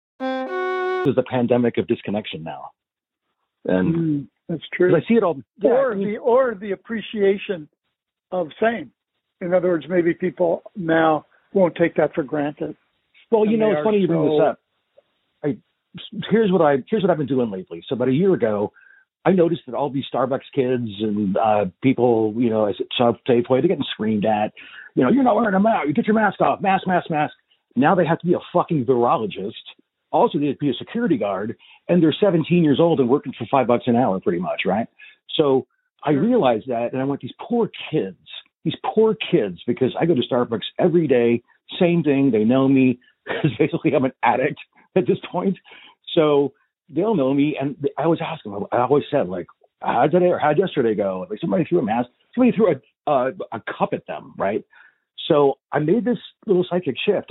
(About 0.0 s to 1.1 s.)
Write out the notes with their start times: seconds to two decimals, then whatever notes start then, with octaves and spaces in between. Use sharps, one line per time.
0.21 C4
0.49 F#4